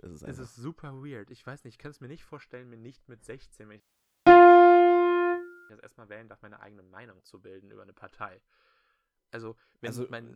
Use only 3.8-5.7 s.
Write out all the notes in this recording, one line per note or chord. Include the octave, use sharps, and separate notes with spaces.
F4